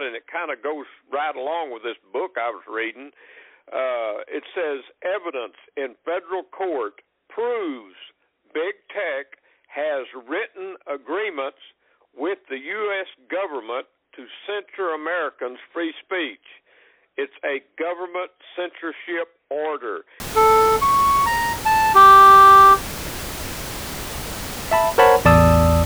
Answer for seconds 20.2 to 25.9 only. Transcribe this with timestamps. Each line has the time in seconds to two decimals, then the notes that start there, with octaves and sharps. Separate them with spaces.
20.36 A4
20.82 C#6
21.26 A#5
21.66 A5
21.95 G4
24.71 E5 A5 B5
24.98 A#4 C5 C#5 F#5 A5 B5
25.25 A1 E2 D5 A5 D#6 E6